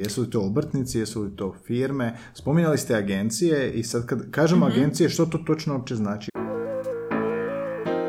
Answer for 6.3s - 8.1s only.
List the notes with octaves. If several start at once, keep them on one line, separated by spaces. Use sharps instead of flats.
A1 A2 A3 F#4
C5
A#4
C#5
C5
C5
A#4
A1 A2 A3 C#4 A4
A#4
C#5
C5
A4
F3 C4 D#4 A#4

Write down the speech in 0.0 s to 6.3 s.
Jesu li to obrtnici, jesu li to firme? Spominjali ste agencije i sad kad kažemo mhm. agencije, što to točno uopće znači?